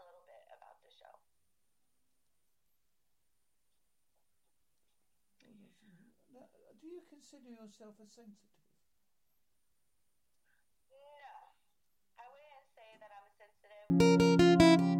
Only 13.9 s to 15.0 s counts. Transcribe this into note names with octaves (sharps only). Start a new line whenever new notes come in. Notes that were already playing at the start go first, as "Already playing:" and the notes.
Already playing: C#3 F3 C#4
A#4
A#4
F4
E4
G4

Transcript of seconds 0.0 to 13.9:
a little bit about the show. Do you consider yourself a sensitive? No, I wouldn't say that I'm a sensitive